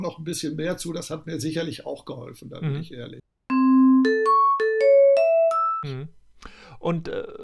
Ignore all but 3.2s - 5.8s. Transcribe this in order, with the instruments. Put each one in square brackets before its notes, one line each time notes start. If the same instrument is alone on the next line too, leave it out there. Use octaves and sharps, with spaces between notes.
[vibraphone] C4
A4
C#6
A4
C#5
E5
E6